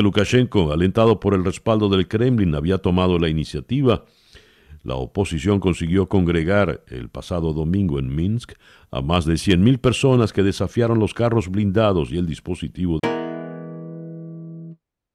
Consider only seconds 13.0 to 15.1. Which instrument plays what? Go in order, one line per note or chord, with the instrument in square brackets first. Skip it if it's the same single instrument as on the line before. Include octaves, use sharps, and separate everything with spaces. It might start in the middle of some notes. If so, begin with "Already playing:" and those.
[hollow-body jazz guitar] E3 G#3 B3 E4 A#4